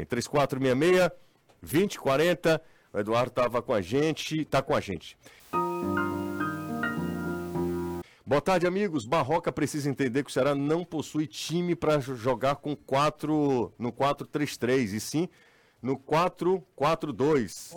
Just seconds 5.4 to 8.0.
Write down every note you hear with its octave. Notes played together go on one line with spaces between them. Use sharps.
F3 A#5 D#6
G2
C6 F6
G2
D#3 D#6 G6
A#3
F6 A#6
F2
F3
F2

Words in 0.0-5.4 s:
3466 2040. O Eduardo estava com a gente, tá com a gente.